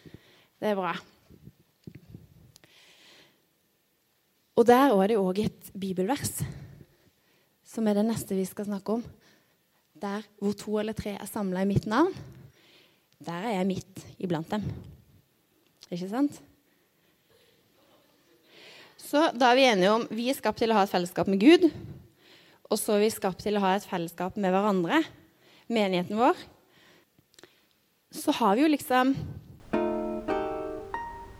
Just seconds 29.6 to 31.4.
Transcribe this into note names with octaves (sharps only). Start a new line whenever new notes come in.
A3 D#4 F4
D#4 F#4 G4 A4
A#5